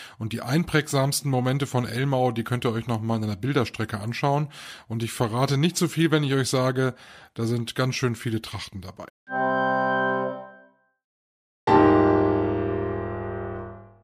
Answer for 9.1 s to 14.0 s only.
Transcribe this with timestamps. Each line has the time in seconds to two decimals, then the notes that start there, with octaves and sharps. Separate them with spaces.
9.30 C3 G3 C4 G6
11.67 D#1 G#2 A#3 G4 A5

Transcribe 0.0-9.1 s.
Und die einprägsamsten Momente von Elmau, die könnt ihr euch nochmal in einer Bilderstrecke anschauen. Und ich verrate nicht zu so viel, wenn ich euch sage, da sind ganz schön viele Trachten dabei.